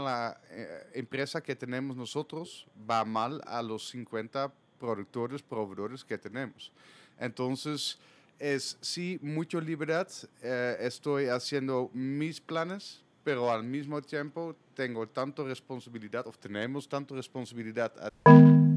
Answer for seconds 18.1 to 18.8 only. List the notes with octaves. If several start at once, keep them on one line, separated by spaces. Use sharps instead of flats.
D#3 G#3 B3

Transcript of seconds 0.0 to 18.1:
la eh, empresa que tenemos nosotros, va mal a los 50 productores, proveedores que tenemos. Entonces, es sí, mucha libertad. Eh, estoy haciendo mis planes, pero al mismo tiempo tengo tanto responsabilidad, o tenemos tanto responsabilidad a